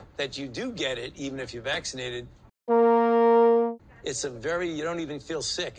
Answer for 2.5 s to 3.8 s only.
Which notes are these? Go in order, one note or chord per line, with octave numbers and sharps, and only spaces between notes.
A#3 A#4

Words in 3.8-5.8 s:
it's a very, you don't even feel sick.